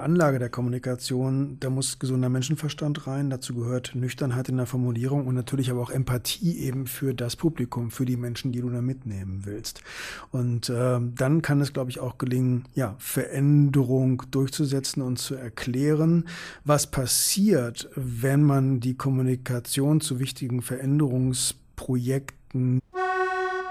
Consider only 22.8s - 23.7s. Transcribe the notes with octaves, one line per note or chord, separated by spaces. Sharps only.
F#4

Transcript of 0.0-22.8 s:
Anlage der Kommunikation, da muss gesunder Menschenverstand rein. Dazu gehört Nüchternheit in der Formulierung und natürlich aber auch Empathie eben für das Publikum, für die Menschen, die du da mitnehmen willst. Und äh, dann kann es, glaube ich, auch gelingen, ja, Veränderung durchzusetzen hinzusetzen und zu erklären, was passiert, wenn man die Kommunikation zu wichtigen Veränderungsprojekten